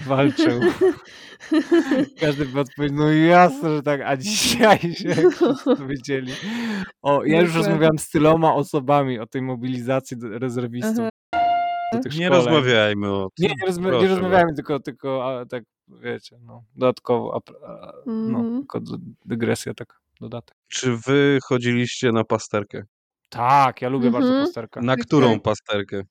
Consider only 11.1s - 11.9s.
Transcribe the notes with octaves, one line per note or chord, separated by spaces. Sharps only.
F5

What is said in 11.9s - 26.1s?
do tych Nie szkoleń. rozmawiajmy o tym. Nie, nie, rozma- nie Proszę rozmawiałem, tylko, tylko a, tak, wiecie, no, dodatkowo, a, a, no, Mhm. tylko dygresja, tak, dodatek. Czy wy chodziliście na pasterkę? Tak, ja lubię bardzo Mhm. pasterka. Na którą pasterkę?